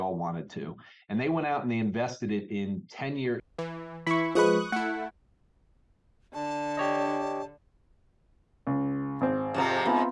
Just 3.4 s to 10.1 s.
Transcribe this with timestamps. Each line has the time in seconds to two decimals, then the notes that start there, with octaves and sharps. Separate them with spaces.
3.59 E3
4.07 E3 E4 B5 C#6
4.35 F3 G#3 B4 C#6 D#6 F#6
4.72 A3 E4 F#5
6.34 D3 A5
6.77 G4 C#5 D#5
8.67 C#2
9.21 G#1 C4
9.54 F2 C3 F3 E5 A#5
9.86 G#2 B3 C4 F4 B4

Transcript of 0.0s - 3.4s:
all wanted to. And they went out and they invested it in 10 year